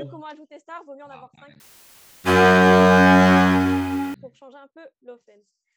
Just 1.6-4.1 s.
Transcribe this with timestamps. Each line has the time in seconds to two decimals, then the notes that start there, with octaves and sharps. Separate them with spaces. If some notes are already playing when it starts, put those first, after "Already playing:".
2.27 F#2 C#4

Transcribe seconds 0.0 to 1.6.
vu comment ajouter Star, vaut mieux en avoir 5 ouais.